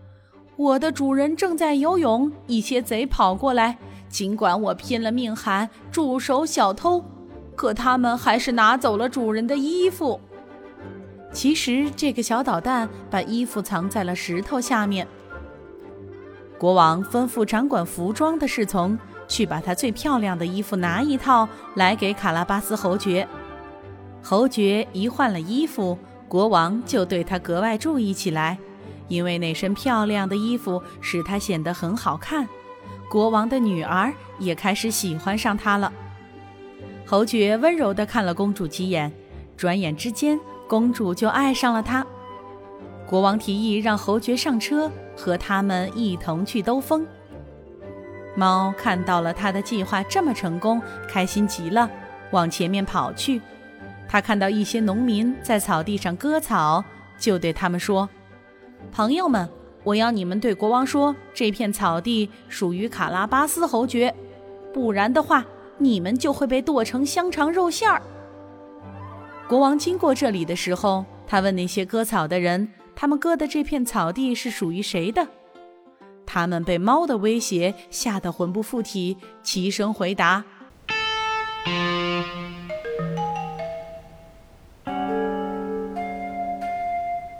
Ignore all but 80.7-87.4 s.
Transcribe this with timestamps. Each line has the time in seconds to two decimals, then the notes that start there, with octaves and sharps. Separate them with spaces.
80.90 A4
81.67 F3
82.70 D#5
82.85 A#4
82.99 E3
83.17 G#5
83.36 G5
83.59 E5
84.87 G3 C#4 F#5
85.08 A4
85.96 F5
86.61 F5